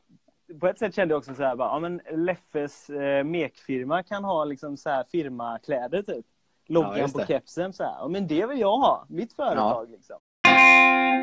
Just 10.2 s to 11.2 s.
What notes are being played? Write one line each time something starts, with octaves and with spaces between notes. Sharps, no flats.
C4 F4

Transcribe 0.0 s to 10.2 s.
På, ett sätt kände jag också så här, bara, ja men Leffes eh, mekfirma kan ha liksom så här firmakläder typ. Loggan just på kepsen så här. Ja men det vill jag ha, mitt företag liksom.